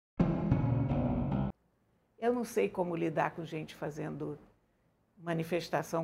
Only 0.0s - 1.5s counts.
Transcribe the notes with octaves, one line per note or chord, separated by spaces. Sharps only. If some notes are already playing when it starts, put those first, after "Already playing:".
E3 G#3 C4
D2 A#2 C#3 C#4
F#1 B1
C2